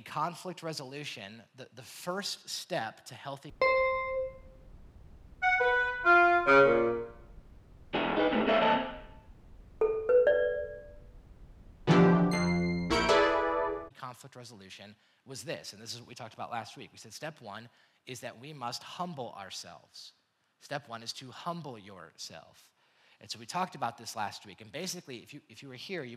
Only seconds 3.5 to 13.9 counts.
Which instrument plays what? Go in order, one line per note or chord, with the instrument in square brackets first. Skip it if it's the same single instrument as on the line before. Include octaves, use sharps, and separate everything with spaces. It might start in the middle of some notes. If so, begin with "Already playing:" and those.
[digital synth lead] C5
[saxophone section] F#5
B4
F4
C#3
A#2
[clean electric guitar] B2 D3 E3 G#3 F#4 G#4
D#4 B4
C#2 F#2 C3 G#3 A3
G#3 A3 A4 C#5 E5 F5
E3 A#3 C4 D#5 A5
[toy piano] A4
B4
D5
[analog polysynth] B2 D3 E3 F3 D4 G4
F2 C7
A#1 E4 A#4 C#6 G6 D7
E4 G#4 A4 B4 D5